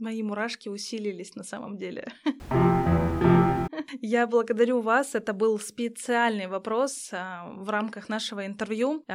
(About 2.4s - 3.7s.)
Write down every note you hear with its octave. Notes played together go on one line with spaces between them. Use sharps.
C3 F3
E2
C3 F3